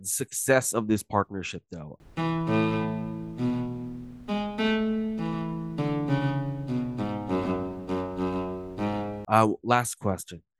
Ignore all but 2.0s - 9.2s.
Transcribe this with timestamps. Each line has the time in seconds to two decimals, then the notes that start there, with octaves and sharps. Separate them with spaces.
2.17 E3
2.48 A2
3.38 B2
4.28 G#3
4.58 A3
5.19 E3
5.78 D3
6.08 C#3
6.68 B2
6.98 G#2
7.29 F#2
7.89 F#2
8.18 F#2
8.79 G#2